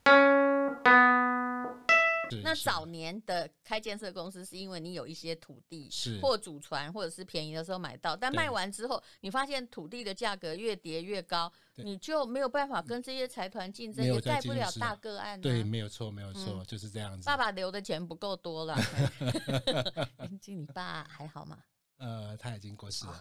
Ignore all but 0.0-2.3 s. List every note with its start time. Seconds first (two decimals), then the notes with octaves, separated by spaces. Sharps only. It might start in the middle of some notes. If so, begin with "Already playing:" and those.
0.06 C#4
0.86 B3
1.89 E5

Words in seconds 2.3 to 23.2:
那早年的开建设公司，是因为你有一些土地，是或祖传，或者是便宜的时候买到，但卖完之后，你发现土地的价格越跌越高，你就没有办法跟这些财团竞争，也盖不了大个案。对，没有错，没有错，嗯、就是。是这样子，爸爸留的钱不够多了。经你爸还好吗？呃，他已经过世了。